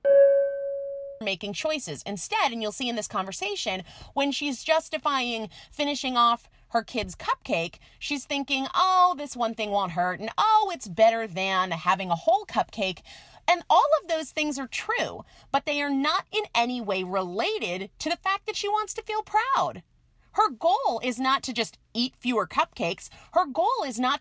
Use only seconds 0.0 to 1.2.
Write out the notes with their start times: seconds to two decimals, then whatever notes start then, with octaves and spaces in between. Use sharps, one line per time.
0.05 C#5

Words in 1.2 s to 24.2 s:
making choices. Instead, and you'll see in this conversation, when she's justifying finishing off her kid's cupcake, she's thinking, oh, this one thing won't hurt, and oh, it's better than having a whole cupcake. And all of those things are true, but they are not in any way related to the fact that she wants to feel proud. Her goal is not to just eat fewer cupcakes. Her goal is not